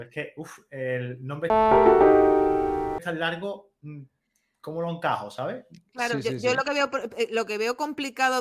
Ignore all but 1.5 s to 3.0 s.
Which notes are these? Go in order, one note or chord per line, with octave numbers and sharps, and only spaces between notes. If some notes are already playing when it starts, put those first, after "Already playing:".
Already playing: A3
G4 A#4
F#4 A4
D#4 G4